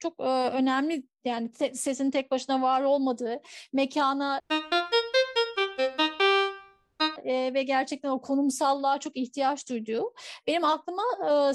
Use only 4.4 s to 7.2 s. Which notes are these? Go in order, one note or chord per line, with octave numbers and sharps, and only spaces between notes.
D#4
F4
A#4
C5
A#4
G4
C4
D#4
G4
D#4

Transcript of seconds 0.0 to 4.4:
çok e, önemli. Yani te, sesin tek başına var olmadığı, mekana